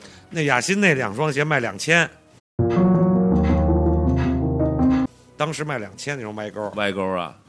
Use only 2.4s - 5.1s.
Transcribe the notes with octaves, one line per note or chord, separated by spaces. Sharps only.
A#2
F#3
F#3
A#3
D#2
D#2
F3
F3
C3
C3
D#3
D#4
C4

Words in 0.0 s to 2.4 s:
那雅欣那两双鞋卖两千，